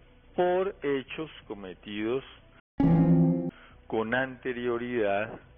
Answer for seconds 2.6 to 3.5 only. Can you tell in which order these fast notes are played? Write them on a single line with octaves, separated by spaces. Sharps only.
C#4 E3 C4 F3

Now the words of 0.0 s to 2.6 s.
por hechos cometidos